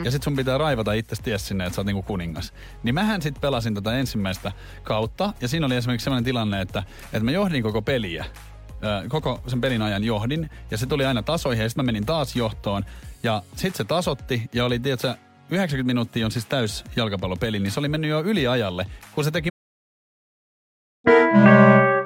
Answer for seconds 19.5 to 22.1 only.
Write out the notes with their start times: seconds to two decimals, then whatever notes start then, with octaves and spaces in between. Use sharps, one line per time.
21.07 B3 E4 A4 A#4
21.34 C3 G3 G#3
21.46 G4 C#5